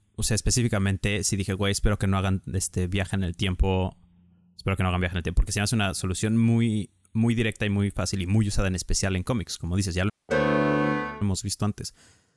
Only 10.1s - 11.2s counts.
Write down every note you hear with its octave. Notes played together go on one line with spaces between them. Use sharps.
D2 A3 B3 E4 C5 C#5